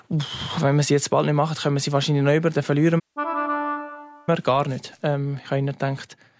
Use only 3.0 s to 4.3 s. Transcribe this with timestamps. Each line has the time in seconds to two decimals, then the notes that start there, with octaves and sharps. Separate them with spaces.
3.18 D4
3.25 E4
3.34 D4
3.48 D4